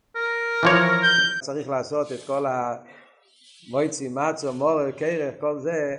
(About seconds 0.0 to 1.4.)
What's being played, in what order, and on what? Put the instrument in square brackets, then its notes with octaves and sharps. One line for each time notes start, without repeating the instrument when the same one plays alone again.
[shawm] A#4
[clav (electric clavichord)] E3 F3 C#5
[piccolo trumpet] G6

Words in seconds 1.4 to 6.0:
צריך לעשות את כל המויצי, מצו, מורה, קרח, כל זה